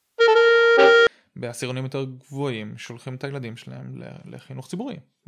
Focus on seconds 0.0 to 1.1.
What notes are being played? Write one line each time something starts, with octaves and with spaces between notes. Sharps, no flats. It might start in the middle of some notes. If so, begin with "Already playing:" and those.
A#4
A4
A#4
C#4 G4 A#4